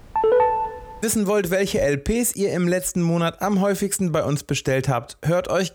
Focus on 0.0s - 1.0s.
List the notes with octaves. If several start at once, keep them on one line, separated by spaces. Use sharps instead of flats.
A5
A4
B4
A5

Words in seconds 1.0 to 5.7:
wissen wollt, welche LPs ihr im letzten Monat am häufigsten bei uns bestellt habt, hört euch